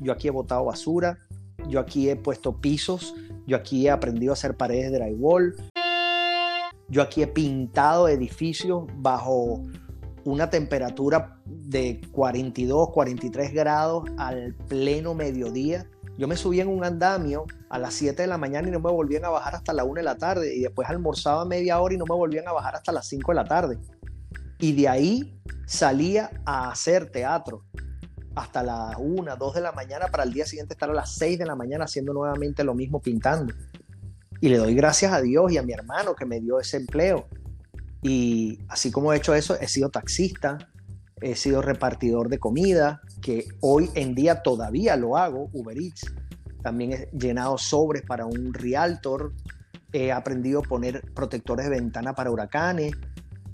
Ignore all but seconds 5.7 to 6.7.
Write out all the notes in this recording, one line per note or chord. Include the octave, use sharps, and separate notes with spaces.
F4